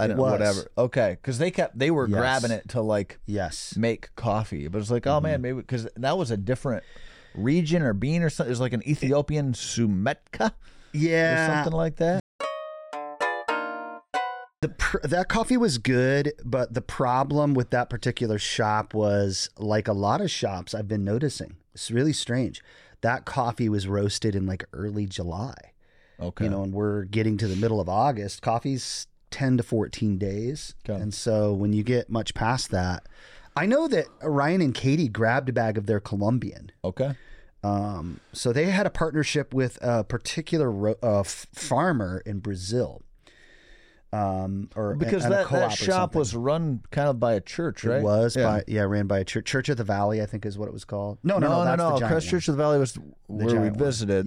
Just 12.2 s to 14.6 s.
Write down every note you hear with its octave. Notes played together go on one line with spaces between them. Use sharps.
C#5 D#5
D3
F4 G#4 B4 D5
A#3 D4 D#4 F4
B4 C5 F#5